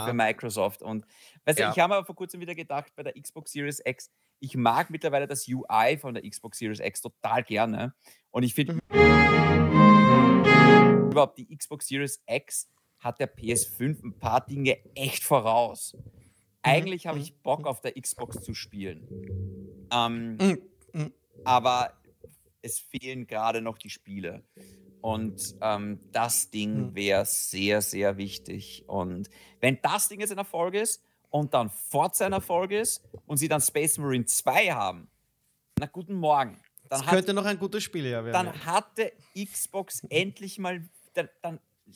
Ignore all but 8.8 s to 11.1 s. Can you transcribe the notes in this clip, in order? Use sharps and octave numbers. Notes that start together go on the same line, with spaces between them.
D#2 C#3 F#3 A#3 G#4
F2 D#3 A#3
D#2 D#3 G#3 C5
C3 F#3 A#3
C3 D#3 F#3 A#3 G#4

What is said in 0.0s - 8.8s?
für Microsoft. Und weißt du, Ja. ich habe aber vor kurzem wieder gedacht, bei der Xbox Series X, ich mag mittlerweile das UI von der Xbox Series X total gerne. Und ich finde Mhm.